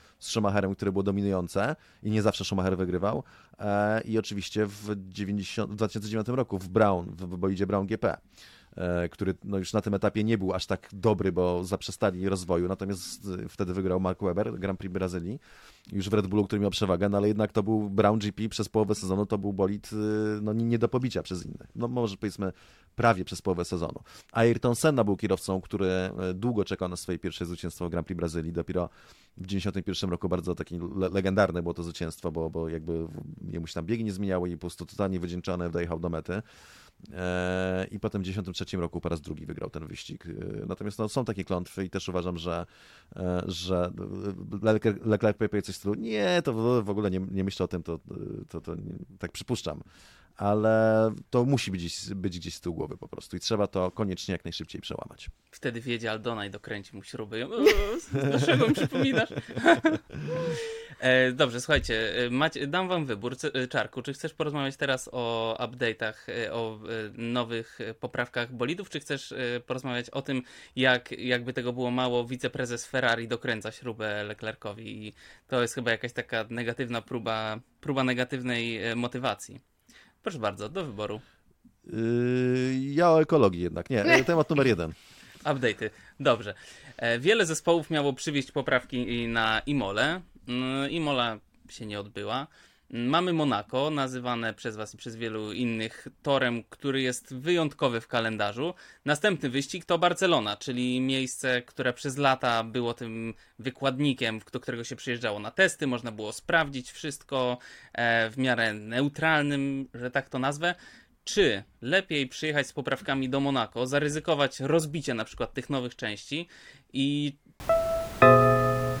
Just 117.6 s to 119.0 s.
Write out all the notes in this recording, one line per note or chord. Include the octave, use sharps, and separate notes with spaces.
E5
B2 G#4 C5 E5 D#6 A6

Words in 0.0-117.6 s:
z Schumacherem, które było dominujące i nie zawsze Schumacher wygrywał e, i oczywiście w, 90, w 2009 roku w Brown, w bolidzie Brown GP. E, który no już na tym etapie nie był aż tak dobry, bo zaprzestali rozwoju, natomiast e, wtedy wygrał Mark Webber, Grand Prix Brazylii, już w Red Bullu, który miał przewagę, no ale jednak to był Brown GP przez połowę sezonu, to był bolid e, no, nie do pobicia przez innych. No może powiedzmy prawie przez połowę sezonu. Ayrton Senna był kierowcą, który długo czekał na swoje pierwsze zwycięstwo w Grand Prix Brazylii, dopiero w 91 roku bardzo taki legendarne było to zwycięstwo, bo, bo jakby jemu się tam biegi nie zmieniały i po prostu totalnie wydzięczony dojechał do mety. E, i potem w 1993 roku po raz drugi wygrał ten wyścig. E, natomiast no, są takie klątwy i też uważam, że, e, że Leclerc powie coś w stylu nie, to w ogóle nie, nie myślę o tym, to, to, to tak przypuszczam. Ale to musi być być gdzieś z tyłu głowy po prostu i trzeba to koniecznie jak najszybciej przełamać. Wtedy wiedzie Aldona i dokręci mu śruby. Dlaczego mi przypominasz? E, dobrze, słuchajcie, e, macie, dam wam wybór, e, Czarku, czy chcesz porozmawiać teraz o update'ach, o nowych poprawkach bolidów, czy chcesz porozmawiać o tym, jak jakby tego było mało, wiceprezes Ferrari dokręca śrubę Leclercowi i to jest chyba jakaś taka negatywna próba, próba negatywnej motywacji. Proszę bardzo, do wyboru. Yy, ja o ekologii jednak, nie, temat numer jeden. Update'y, dobrze. Wiele zespołów miało przywieźć poprawki na Imole, Mm, Imola się nie odbyła. Mamy Monako, nazywane przez Was i przez wielu innych torem, który jest wyjątkowy w kalendarzu. Następny wyścig to Barcelona, czyli miejsce, które przez lata było tym wykładnikiem, do którego się przyjeżdżało na testy. Można było sprawdzić wszystko e, w miarę neutralnym, że tak to nazwę. Czy lepiej przyjechać z poprawkami do Monako, zaryzykować rozbicie na przykład tych nowych części i